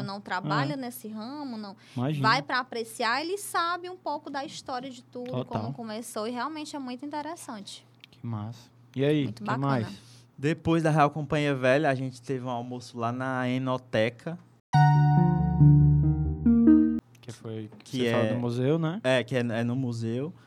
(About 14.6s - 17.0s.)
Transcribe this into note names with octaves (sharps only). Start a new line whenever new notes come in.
D3 F#5 A#5
D2
F3
D2
D3
D2
D#3
D#2
A#3
D#4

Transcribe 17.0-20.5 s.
Que foi que, Que você é- fala do museu, né? é, que é, é no museu.